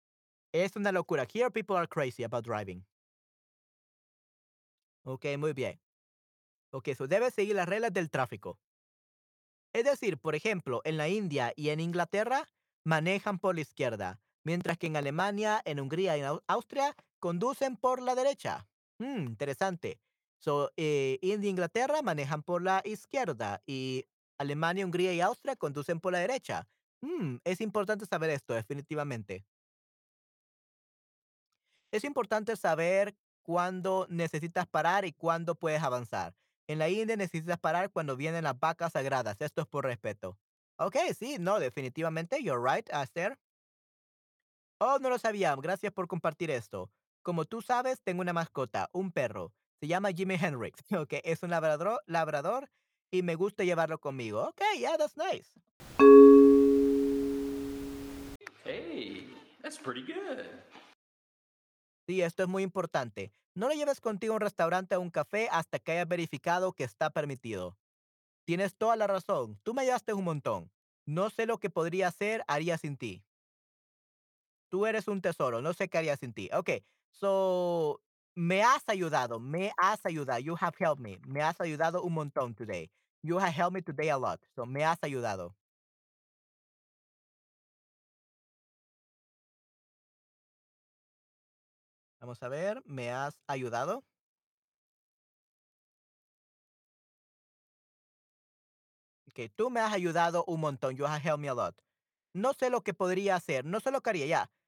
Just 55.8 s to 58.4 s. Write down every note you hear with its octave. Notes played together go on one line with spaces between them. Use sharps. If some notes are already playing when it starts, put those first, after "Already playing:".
C#4 G#4